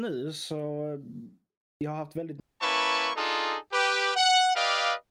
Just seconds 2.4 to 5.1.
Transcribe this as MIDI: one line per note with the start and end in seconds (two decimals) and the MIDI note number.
2.62 3.10 58
2.62 3.10 61
2.62 3.10 64
2.62 3.10 71
2.62 3.10 81
2.62 3.10 85
3.16 3.57 62
3.16 3.57 63
3.16 3.57 65
3.16 3.57 68
3.16 3.57 69
3.73 4.12 67
3.73 4.12 71
4.16 4.55 78
4.55 4.94 67
4.55 4.94 71
4.55 4.94 74
4.55 4.94 75
4.55 4.94 77